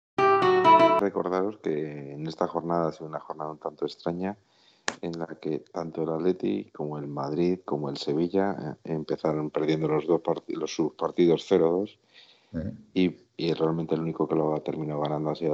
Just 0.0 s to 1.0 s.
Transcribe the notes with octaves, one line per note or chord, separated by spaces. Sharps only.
A2 G4
F#3 F#4
A3 E4
E4